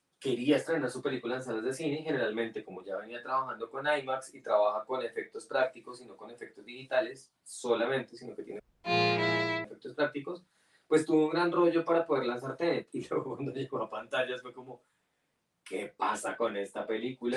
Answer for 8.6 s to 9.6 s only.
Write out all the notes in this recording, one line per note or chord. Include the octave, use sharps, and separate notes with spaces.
A#2 F3 G#3 F4
E4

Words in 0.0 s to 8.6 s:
quería estrenar su película en salas de cine y generalmente como ya venía trabajando con IMAX y trabaja con efectos prácticos y no con efectos digitales solamente, sino que tiene